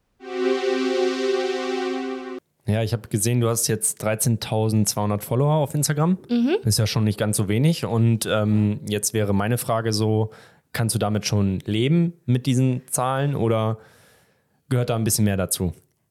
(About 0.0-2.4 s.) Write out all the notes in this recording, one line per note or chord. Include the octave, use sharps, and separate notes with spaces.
C4 F#4 G4